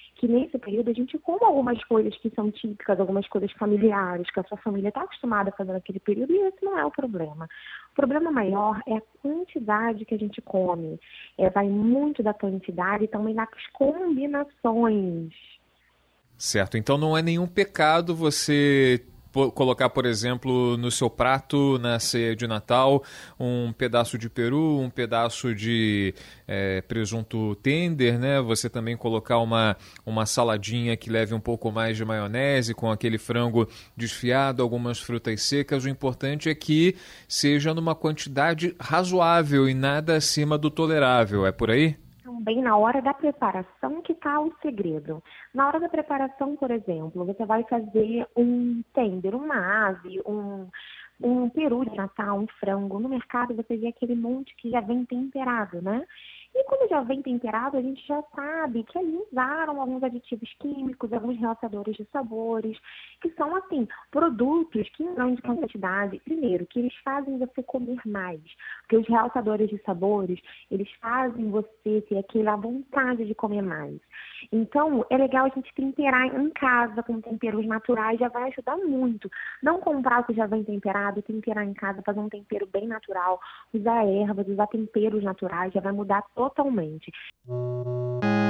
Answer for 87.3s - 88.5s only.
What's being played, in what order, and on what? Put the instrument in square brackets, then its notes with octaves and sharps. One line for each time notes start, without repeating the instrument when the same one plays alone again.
[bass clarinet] B2
B2
[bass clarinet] A2 [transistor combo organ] G#3